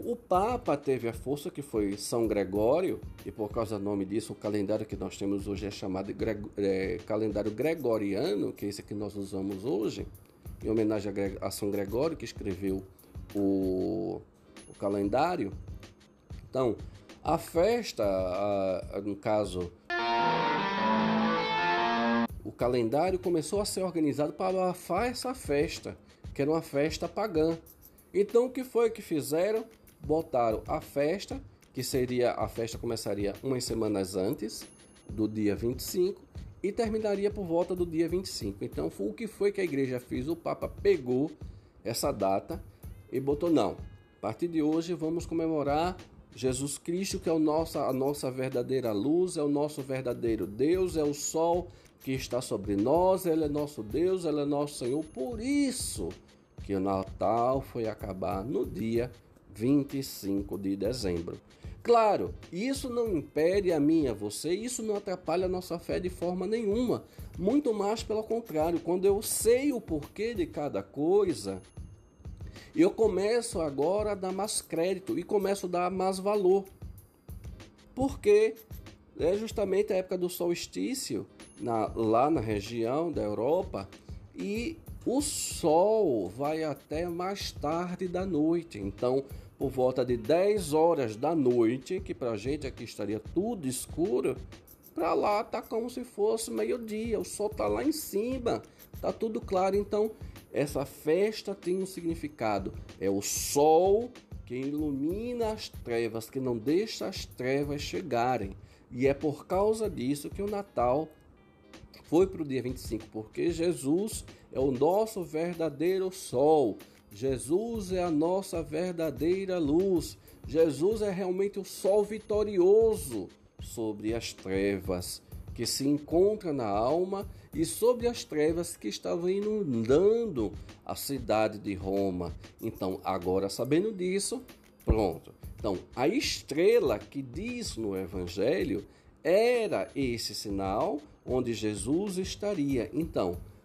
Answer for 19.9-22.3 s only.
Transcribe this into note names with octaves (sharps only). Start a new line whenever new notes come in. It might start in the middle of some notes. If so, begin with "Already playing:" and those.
Already playing: F4
A#4
E2
D3
G3
A2
E3
E3
A4
F4
A#3
A#2